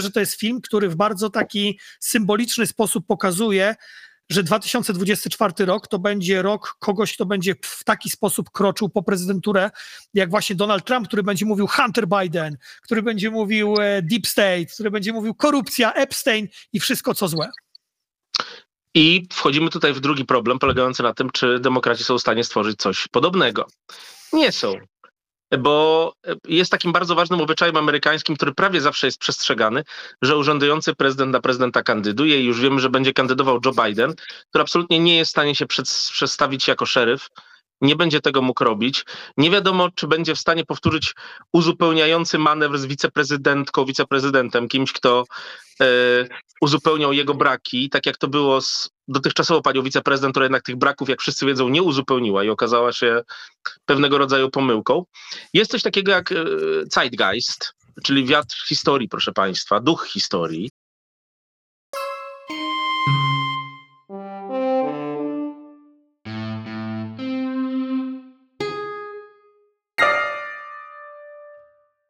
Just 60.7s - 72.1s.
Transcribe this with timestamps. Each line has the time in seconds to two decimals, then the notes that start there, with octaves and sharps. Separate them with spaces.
61.93 C#5 C6 E6
62.50 D#4 C6 C#7
63.07 C#3
64.10 G3
64.49 C4
64.82 D3
65.16 D4
66.26 A2
66.66 A2
67.19 C4
68.60 G#4
69.98 D5 D#6 F6 A#6 C7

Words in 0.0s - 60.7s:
że to jest film, który w bardzo taki symboliczny sposób pokazuje, że 2024 rok to będzie rok kogoś, kto będzie w taki sposób kroczył po prezydenturę, jak właśnie Donald Trump, który będzie mówił Hunter Biden, który będzie mówił e, Deep State, który będzie mówił korupcja, Epstein i wszystko co złe. I wchodzimy tutaj w drugi problem, polegający na tym, czy demokraci są w stanie stworzyć coś podobnego. Nie są bo jest takim bardzo ważnym obyczajem amerykańskim, który prawie zawsze jest przestrzegany, że urzędujący prezydent na prezydenta kandyduje i już wiemy, że będzie kandydował Joe Biden, który absolutnie nie jest w stanie się przedstawić jako szeryf, nie będzie tego mógł robić. Nie wiadomo, czy będzie w stanie powtórzyć uzupełniający manewr z wiceprezydentką, wiceprezydentem, kimś, kto e, uzupełniał jego braki, tak jak to było z dotychczasowo panią wiceprezydent, która jednak tych braków, jak wszyscy wiedzą, nie uzupełniła i okazała się pewnego rodzaju pomyłką. Jest coś takiego jak e, Zeitgeist, czyli wiatr historii, proszę Państwa, duch historii.